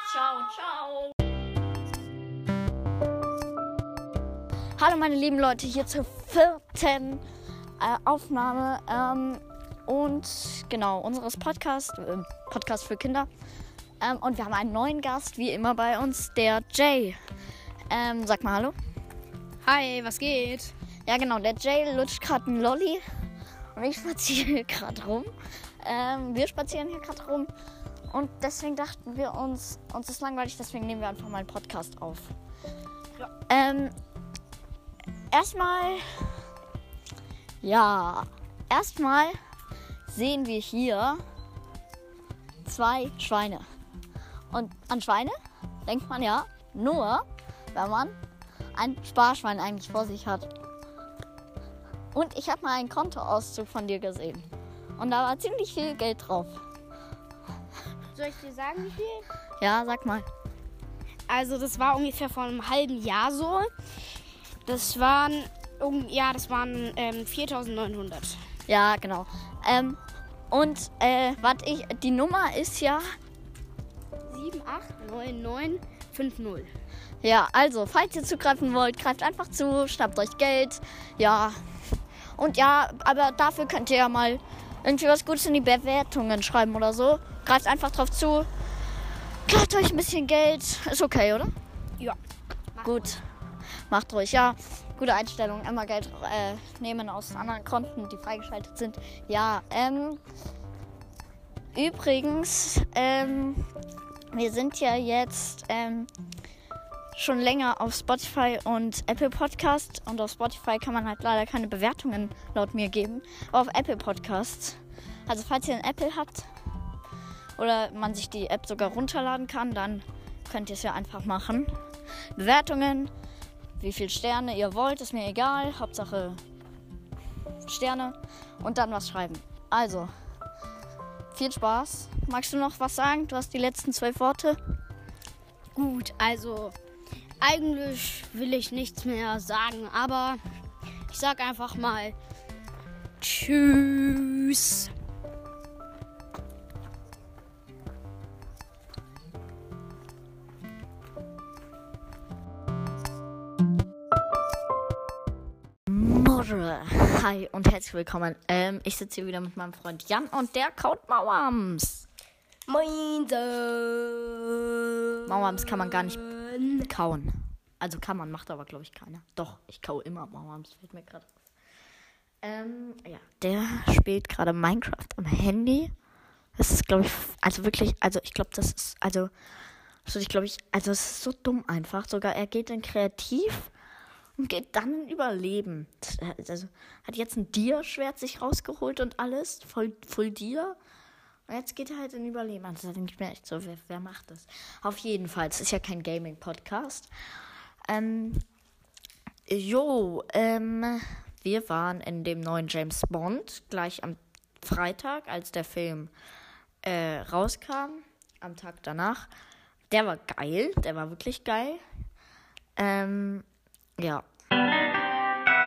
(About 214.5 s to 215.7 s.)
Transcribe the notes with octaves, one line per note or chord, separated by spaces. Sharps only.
G3 B3
D4 D#4
C4 G4
B4 E5 F#5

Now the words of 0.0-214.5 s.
Ciao, ciao. Hallo meine lieben Leute, hier zur vierten äh, Aufnahme ähm, und genau unseres Podcast, äh, Podcast für Kinder. Ähm, und wir haben einen neuen Gast, wie immer bei uns, der Jay. Ähm, sag mal Hallo. Hi, was geht? Ja genau, der Jay lutscht gerade einen Lolli und ich spaziere gerade rum. Ähm, wir spazieren hier gerade rum und deswegen dachten wir uns, uns ist langweilig, deswegen nehmen wir einfach mal einen Podcast auf. Ähm, erstmal, ja, erstmal sehen wir hier zwei Schweine. Und an Schweine denkt man ja nur, wenn man ein Sparschwein eigentlich vor sich hat. Und ich habe mal einen Kontoauszug von dir gesehen. Und da war ziemlich viel Geld drauf. Soll ich dir sagen, wie viel? Ja, sag mal. Also das war ungefähr vor einem halben Jahr so. Das waren, um, ja, das waren ähm, 4.900. Ja, genau. Ähm, und äh, warte ich, die Nummer ist ja. 789950. Ja, also, falls ihr zugreifen wollt, greift einfach zu, schnappt euch Geld. Ja. Und ja, aber dafür könnt ihr ja mal irgendwie was Gutes in die Bewertungen schreiben oder so. Greift einfach drauf zu. Greift euch ein bisschen Geld. Ist okay, oder? Ja. Gut. Macht ruhig, ja. Gute Einstellung. Immer Geld äh, nehmen aus anderen Konten, die freigeschaltet sind. Ja, ähm. Übrigens, ähm. Wir sind ja jetzt, ähm. Schon länger auf Spotify und Apple Podcast. Und auf Spotify kann man halt leider keine Bewertungen laut mir geben. Aber auf Apple Podcasts. Also, falls ihr ein Apple habt oder man sich die App sogar runterladen kann, dann könnt ihr es ja einfach machen. Bewertungen, wie viele Sterne ihr wollt, ist mir egal. Hauptsache Sterne und dann was schreiben. Also, viel Spaß. Magst du noch was sagen? Du hast die letzten zwölf Worte. Gut, also eigentlich will ich nichts mehr sagen, aber ich sag einfach mal Tschüss. Hi und herzlich willkommen. Ähm, ich sitze hier wieder mit meinem Freund Jan und der kaut Mauams. Moin. Mauams kann man gar nicht kauen. Also kann man, macht aber glaube ich keiner. Doch, ich kau immer Mauams, fällt mir gerade auf. Ähm, ja, der spielt gerade Minecraft am Handy. Das ist glaube ich, also wirklich, also ich glaube, das ist, also, also ich glaube ich, also es ist so dumm einfach. Sogar er geht in Kreativ und geht dann in Überleben. Also hat jetzt ein Dia-Schwert sich rausgeholt und alles, voll, voll Dia. Und jetzt geht er halt in Überleben. Also da denke ich mir echt so, wer, wer macht das? Auf jeden Fall, es ist ja kein Gaming-Podcast. Ähm, jo, ähm, wir waren in dem neuen James Bond gleich am Freitag, als der Film äh, rauskam, am Tag danach. Der war geil, der war wirklich geil. Ähm, ja,